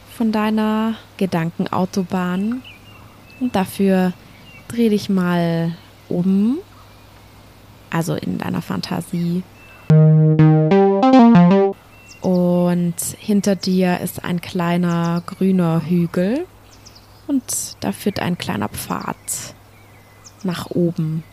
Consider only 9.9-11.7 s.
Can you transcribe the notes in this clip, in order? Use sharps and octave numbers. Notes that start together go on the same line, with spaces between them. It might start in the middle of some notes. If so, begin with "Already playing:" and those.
Already playing: D#3
D#3
G3
C4
C4
A#3
F3
G3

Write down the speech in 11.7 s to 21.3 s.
Und hinter dir ist ein kleiner grüner Hügel und da führt ein kleiner Pfad nach oben